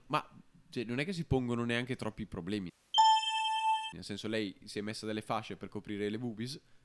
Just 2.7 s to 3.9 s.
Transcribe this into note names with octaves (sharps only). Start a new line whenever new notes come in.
A5 G7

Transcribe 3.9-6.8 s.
Nel senso, lei si è messa delle fasce per coprire le boobies